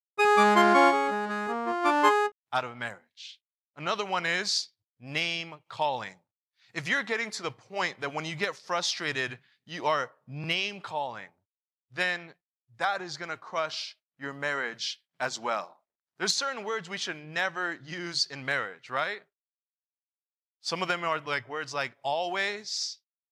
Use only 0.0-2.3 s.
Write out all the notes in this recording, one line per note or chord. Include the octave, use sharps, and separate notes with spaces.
G#4 D#6
G#3 D6
F4 C6
C#4 C#6
G#4
G#3
G#4
A#3
F4
D4 D6
G#4 C6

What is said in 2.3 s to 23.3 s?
out of marriage. Another one is name calling. If you're getting to the point that when you get frustrated, you are name calling, then that is going to crush your marriage as well. There's certain words we should never use in marriage, right? Some of them are like words like always,